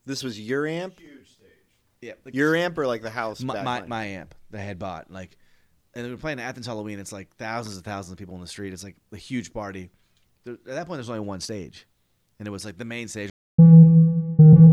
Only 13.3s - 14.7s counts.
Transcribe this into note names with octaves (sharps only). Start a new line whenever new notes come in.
E3
D#3
E3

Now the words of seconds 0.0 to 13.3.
This was your amp, Huge stage. Yeah, like your amp, or like the house? my, back my, my amp that I had bought. Like, and we were playing Athens Halloween. It's like thousands and thousands of people in the street. It's like a huge party. There, at that point, there's only one stage, and it was like the main stage.